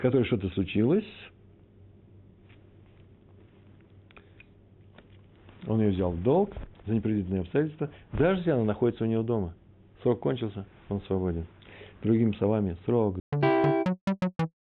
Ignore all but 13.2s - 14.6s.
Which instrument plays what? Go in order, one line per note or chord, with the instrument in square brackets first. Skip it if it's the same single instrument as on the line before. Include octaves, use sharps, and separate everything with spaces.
[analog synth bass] D3
[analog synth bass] C#3 [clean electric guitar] E4 G4
[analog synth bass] D3
F#3
G3
F#3
E3